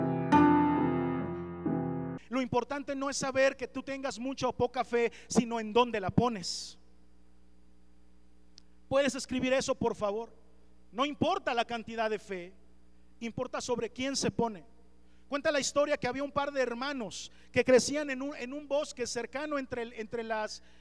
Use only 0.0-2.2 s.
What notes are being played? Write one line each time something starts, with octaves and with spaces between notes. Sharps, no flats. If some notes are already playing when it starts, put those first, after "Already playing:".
Already playing: F2 C3 E3
F2 D4
C3 E3
F2
C3 E3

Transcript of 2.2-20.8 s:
Lo importante no es saber que tú tengas mucha o poca fe, sino en dónde la pones. ¿Puedes escribir eso, por favor? No importa la cantidad de fe, importa sobre quién se pone. Cuenta la historia que había un par de hermanos que crecían en un, bosque cercano entre, entre las,